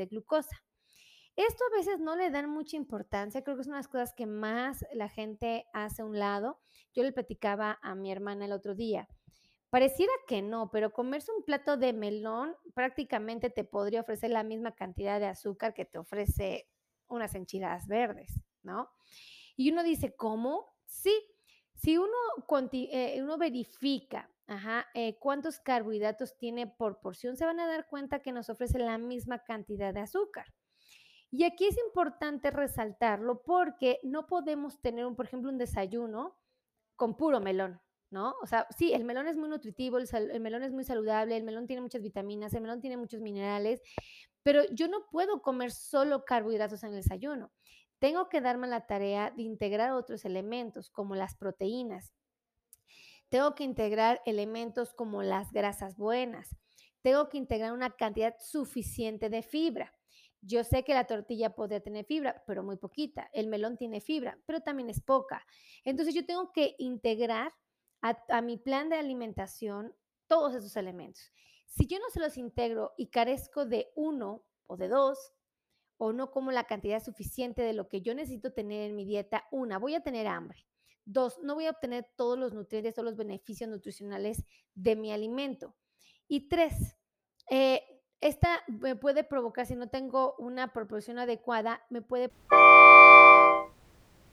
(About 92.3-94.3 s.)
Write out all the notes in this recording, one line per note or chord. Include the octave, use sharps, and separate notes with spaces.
E3 G3 C6 D6